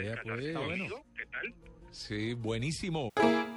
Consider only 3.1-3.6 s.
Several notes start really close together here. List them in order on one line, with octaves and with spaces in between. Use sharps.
G#4 E4 A#3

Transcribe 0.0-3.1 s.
Vea, casarse pues. Bueno. conmigo? ¿Qué tal? Sí, buenísimo,